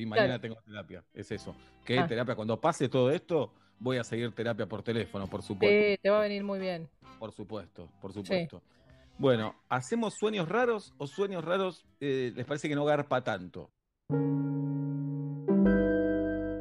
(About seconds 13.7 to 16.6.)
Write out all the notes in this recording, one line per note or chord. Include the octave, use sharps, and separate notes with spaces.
D3 C#4 A#4
G3 E4 G4
G1 D#4 B4 E5 G6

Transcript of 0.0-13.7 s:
Y mañana Claro. tengo terapia, es eso. Que Ah. terapia, cuando pase todo esto, voy a seguir terapia por teléfono, por supuesto. Sí, te va a venir muy bien. Por supuesto, por supuesto. Bueno, ¿hacemos sueños raros o sueños raros eh, les parece que no garpa tanto?